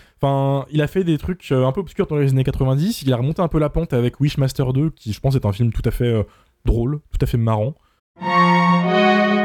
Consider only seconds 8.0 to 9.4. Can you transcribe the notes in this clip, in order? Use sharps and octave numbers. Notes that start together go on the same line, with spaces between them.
F3 A#5 C#6
G#3 F#4 D#5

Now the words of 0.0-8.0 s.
Enfin, il a fait des trucs euh, un peu obscurs dans les années 90. Il a remonté un peu la pente avec Wishmaster 2, qui je pense est un film tout à fait euh, drôle, tout à fait marrant.